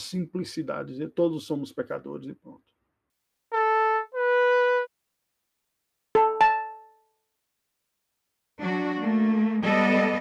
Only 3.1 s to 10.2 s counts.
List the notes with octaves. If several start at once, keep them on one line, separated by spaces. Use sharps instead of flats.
A4
B4
A4
A5
F#3 D4 F#4
A3 A#3
G3 G#3 B3 A4 D5 D#5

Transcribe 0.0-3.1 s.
simplicidade, dizer todos somos pecadores e pronto